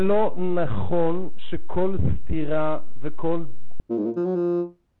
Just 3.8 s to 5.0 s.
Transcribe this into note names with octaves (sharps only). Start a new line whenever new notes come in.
A#2
G#2
A#2
F3
F#3
F3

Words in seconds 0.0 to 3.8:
לא נכון שכל סתירה וכל